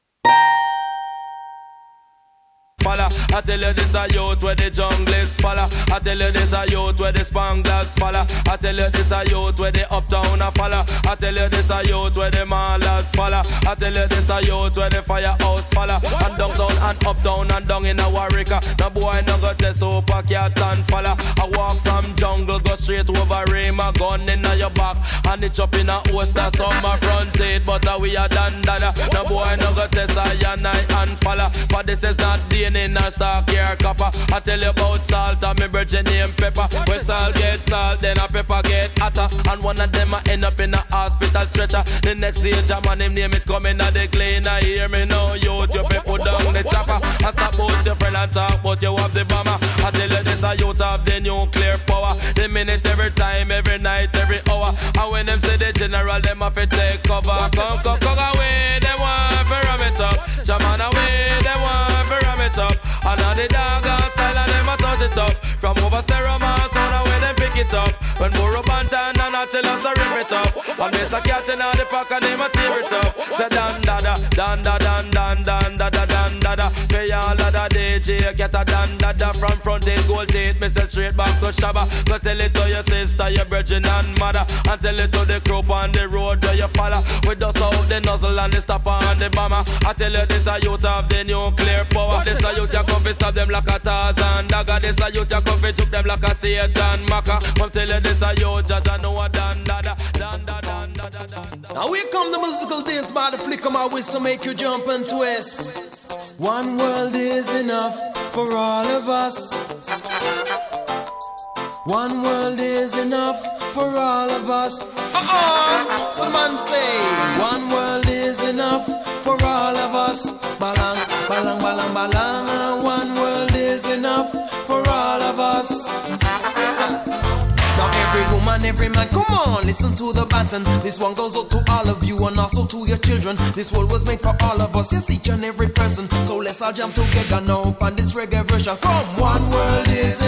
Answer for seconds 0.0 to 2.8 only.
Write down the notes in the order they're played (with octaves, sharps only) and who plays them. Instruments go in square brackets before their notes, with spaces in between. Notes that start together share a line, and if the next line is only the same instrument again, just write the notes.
[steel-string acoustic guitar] G5 A#5